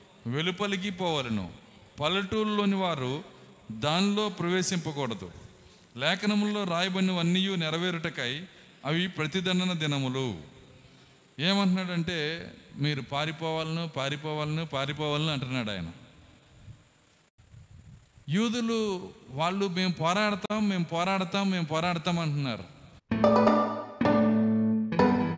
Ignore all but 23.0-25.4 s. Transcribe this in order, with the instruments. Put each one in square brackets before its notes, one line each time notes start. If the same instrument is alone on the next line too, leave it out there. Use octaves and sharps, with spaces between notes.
[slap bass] A2 A3
[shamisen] D5
B4
D4 D5
[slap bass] B3
[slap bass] A2 A3 [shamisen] D4 D5
[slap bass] E3
[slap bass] G2 G3 [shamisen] B3 B4
[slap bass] E3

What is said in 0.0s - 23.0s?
వెలుపలికి పోవలను. పల్లెటూరులోని వారు దానిలో ప్రవేశింపకూడదు. లేఖనముల్లో రాయబడినవన్నీ నెరవేరుటకై అవి ప్రతిదండన దినములు. ఏమంటున్నాడంటే మీరు పారిపోవాలను పారిపోవాలను పారిపోవాలను అంటున్నాడు ఆయన. యూదులు వాళ్ళు మేము పోరాడతాం మేము పోరాడతాం మేము పోరాడతాం అంటున్నారు.